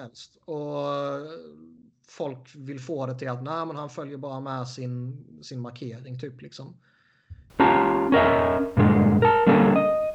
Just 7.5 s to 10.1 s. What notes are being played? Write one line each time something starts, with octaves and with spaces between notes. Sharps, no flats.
C#4 F4 G4 A5 A#5
C#4 A#4 D#5 E5
G2 A#2 D3 G#3
A#4 A5
D3 G3 A#3 C#4 A4
D#5